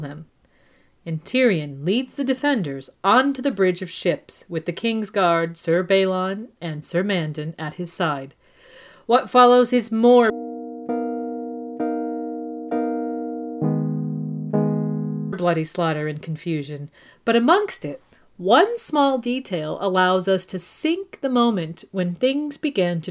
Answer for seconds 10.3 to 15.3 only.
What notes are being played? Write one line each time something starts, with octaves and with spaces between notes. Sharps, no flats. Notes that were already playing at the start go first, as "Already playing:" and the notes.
Already playing: B3 D#4 A#4 F5
B3 D#4 A#4 F5
B3 D#4 A#4 F5
B3 D#4 A#4 F5
D#3 G#3 B3
D#3 G#3 B3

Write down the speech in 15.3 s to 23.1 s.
bloody slaughter and confusion, but amongst it, one small detail allows us to sink the moment when things began to